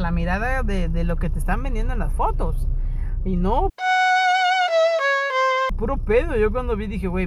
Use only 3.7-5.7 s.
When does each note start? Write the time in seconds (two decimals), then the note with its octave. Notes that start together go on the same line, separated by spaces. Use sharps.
3.81 F#5
4.71 E5
5.01 C#5
5.32 C5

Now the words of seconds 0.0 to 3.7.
la mirada de, de lo que te están vendiendo en las fotos. Y no,